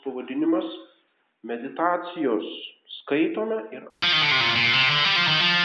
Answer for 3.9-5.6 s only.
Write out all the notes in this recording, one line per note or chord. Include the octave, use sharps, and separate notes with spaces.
F3
D#3
D3
C3
A#2
A#2
C3
D3
G3
F3
D#3
F3